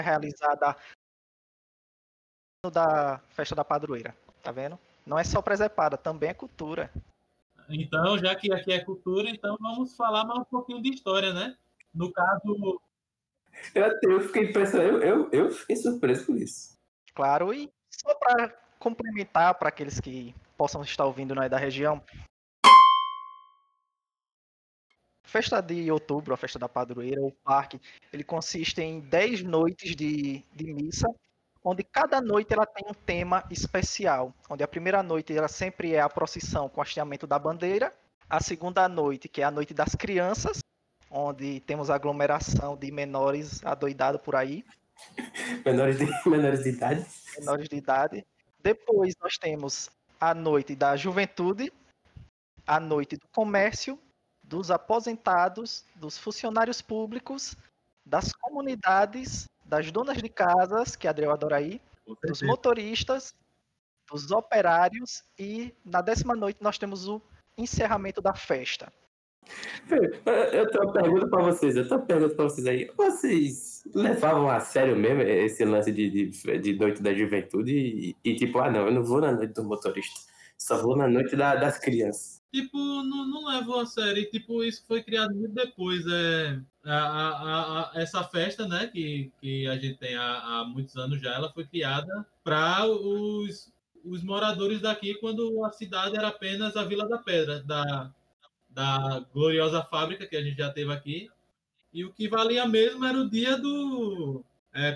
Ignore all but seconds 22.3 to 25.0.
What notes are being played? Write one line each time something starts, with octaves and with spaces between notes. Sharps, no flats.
C6 C#6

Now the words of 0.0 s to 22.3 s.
realizada da festa da padroeira. Tá vendo? Não é só presepada, também é cultura. Então, já que aqui é cultura, então vamos falar mais um pouquinho de história, né? No caso, Eu, eu fiquei impressionado, eu, eu, eu fiquei surpreso com isso. Claro, e só para complementar para aqueles que possam estar ouvindo não é da região,